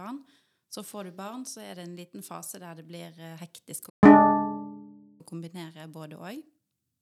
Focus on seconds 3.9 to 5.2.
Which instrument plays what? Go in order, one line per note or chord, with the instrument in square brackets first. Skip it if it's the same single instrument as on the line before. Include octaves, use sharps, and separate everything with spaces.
[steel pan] G#3 D4